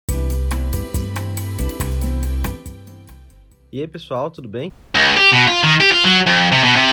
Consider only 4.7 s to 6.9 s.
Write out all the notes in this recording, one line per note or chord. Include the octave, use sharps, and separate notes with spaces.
C#2
G4
B2
F4
D#3
G4
F4
F#3
F2
C3
B2
C3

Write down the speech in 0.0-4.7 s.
E aí, pessoal, tudo bem?